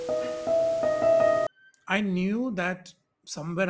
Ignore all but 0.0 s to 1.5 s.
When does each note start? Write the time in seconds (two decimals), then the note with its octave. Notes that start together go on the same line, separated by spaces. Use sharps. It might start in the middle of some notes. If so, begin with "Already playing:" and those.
Already playing: E3
0.09 D#5
0.47 E5
0.83 D#5
1.02 E5
1.20 D#5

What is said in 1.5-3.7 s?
I knew that somewhere